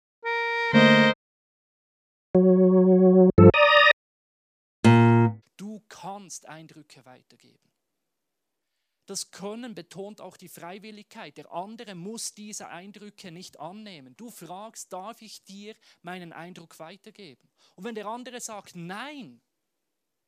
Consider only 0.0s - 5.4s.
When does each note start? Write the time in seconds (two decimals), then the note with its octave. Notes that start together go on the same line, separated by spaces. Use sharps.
0.24 A#4
0.73 D3 A3 A#3 A#4 C5 D#5
2.35 F#3
3.38 G2 F3 A4
3.54 D5 A#5 D#6
4.84 A#2